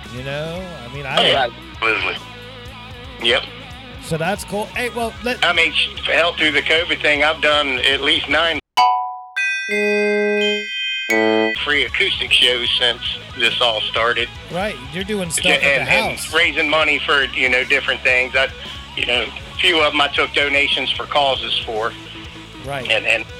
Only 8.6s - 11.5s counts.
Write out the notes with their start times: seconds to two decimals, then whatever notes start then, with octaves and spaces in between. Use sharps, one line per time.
8.77 F#5 A5 B5
9.37 G6 B6 D#7
9.71 G#3 C7
10.37 D#7 G7
11.10 A2 B6 C#7